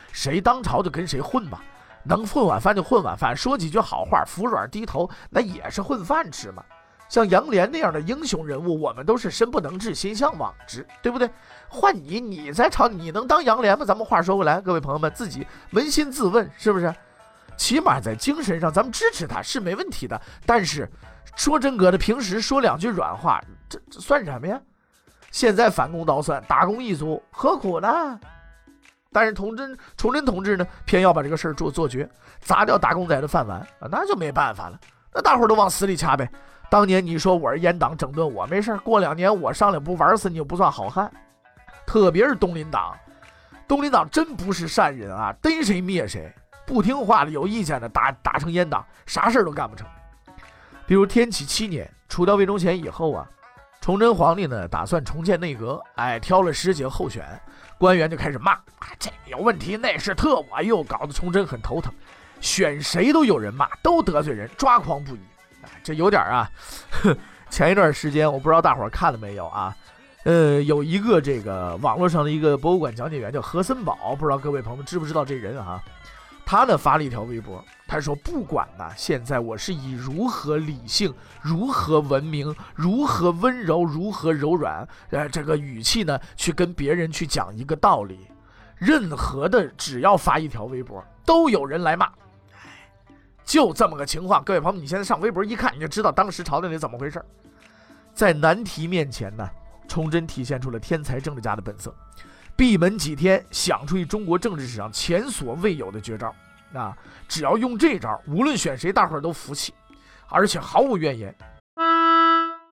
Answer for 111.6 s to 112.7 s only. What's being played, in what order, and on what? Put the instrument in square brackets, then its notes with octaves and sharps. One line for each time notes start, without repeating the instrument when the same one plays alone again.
[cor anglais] E4